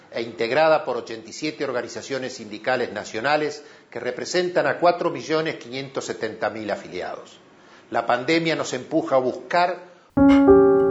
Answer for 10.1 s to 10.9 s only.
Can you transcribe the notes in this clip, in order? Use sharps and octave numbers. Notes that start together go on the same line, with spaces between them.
C#4
G4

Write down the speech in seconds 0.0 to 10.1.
e integrada por 87 organizaciones sindicales nacionales que representan a 4.570.000 afiliados. La pandemia nos empuja a buscar